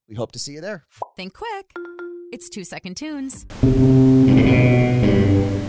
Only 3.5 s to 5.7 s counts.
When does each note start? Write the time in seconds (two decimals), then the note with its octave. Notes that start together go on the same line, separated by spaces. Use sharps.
3.63 C3
4.27 G2
4.37 A2
4.46 B2
5.02 G2